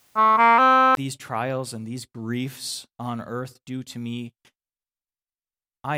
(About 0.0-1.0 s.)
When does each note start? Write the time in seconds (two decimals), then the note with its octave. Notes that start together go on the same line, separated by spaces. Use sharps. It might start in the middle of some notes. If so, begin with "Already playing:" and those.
0.16 A3
0.38 A#3
0.59 C4